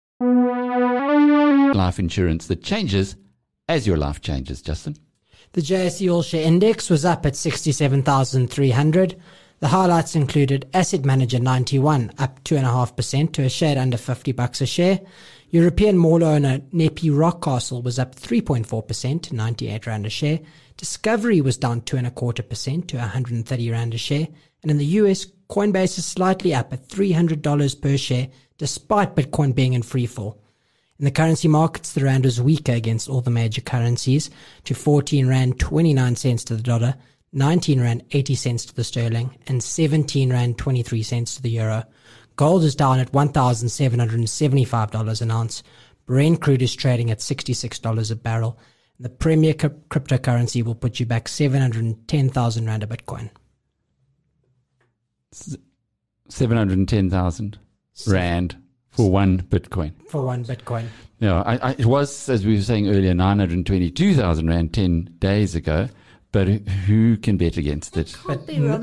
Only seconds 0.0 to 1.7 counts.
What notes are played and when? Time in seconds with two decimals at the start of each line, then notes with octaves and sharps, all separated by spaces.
0.21 B3
0.99 C#4
1.09 D4
1.51 C#4